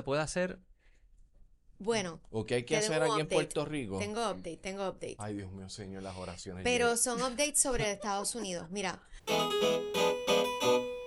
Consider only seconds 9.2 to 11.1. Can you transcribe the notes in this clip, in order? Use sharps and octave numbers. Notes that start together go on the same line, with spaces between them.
E3 G#3 B3 A4
G#4
G#4
E3 G#3 B3
F3 G#3 B3 D4 B4
F3 G#3 B3 D4 B4
B4
B2 B3 D4 B4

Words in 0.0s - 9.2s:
puede hacer. Bueno. ¿O qué hay que hacer aquí en Puerto Rico? Tengo update, tengo update. Ay, Dios mío, señor, las oraciones. Pero son updates sobre Estados Unidos. Mira.